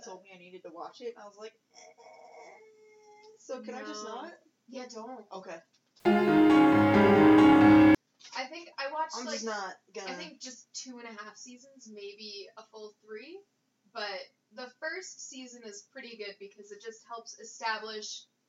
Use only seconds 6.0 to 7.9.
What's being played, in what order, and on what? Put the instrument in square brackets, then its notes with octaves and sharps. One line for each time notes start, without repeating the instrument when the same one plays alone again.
[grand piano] G#3 F4
D#3
C#4
G#2
G3 G#3 G4
D#3
C#4
G#2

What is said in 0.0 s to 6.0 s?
told me I needed to watch it. And I was like, eh. so can I just No. not? Yeah, don't. Okay,